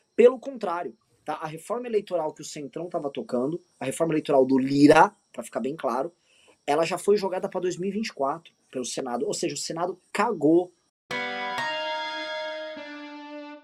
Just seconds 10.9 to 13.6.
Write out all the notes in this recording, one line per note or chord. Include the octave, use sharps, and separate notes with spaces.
G3 B3 F5 G#6
D#4 D#5 A#5
D4